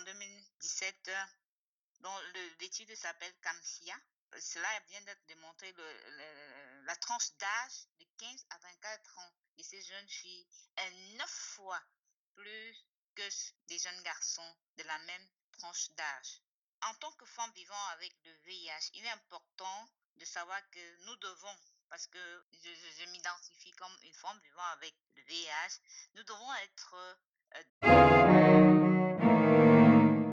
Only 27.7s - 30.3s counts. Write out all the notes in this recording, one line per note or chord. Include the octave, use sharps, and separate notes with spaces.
E2 D3 C4 F4 G#4 F5
D#3 F#3 D#4
F#3
A2 D#3 E3 A3 A#3